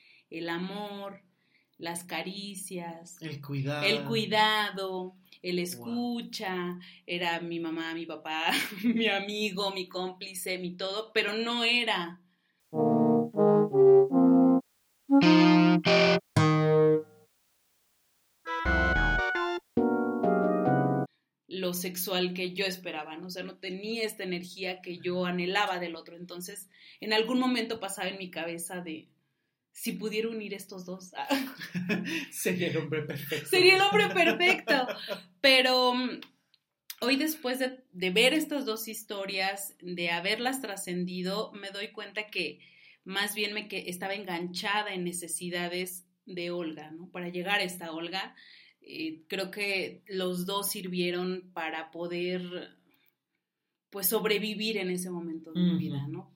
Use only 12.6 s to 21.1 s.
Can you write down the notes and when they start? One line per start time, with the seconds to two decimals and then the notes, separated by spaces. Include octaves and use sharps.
12.75 B2 D#3 A3 A#3
13.36 D#3 G#3
13.71 C#3 G4
14.11 F3 A#3 C4
15.09 C#4
15.22 F3 D#4
15.86 F3 G4 D#5
16.36 D#3
18.47 E4 B4
18.65 C2 F2 E4 C5 F#5
18.95 E1 D#2 G#5
19.18 F#4 A#4 D5
19.35 F4 F5 A5
19.77 A#3 B3 D4 F#4 A#4
20.23 F#3 G4 G#4 D#5 F5
20.42 D#4 D#5
20.65 C#3 C4 C#4 E4 B4 F#5